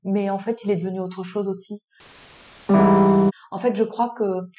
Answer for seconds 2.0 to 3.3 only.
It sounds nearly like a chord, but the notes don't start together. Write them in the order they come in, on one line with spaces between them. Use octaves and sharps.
G3 E3 G#2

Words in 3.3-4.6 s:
En fait, je crois que,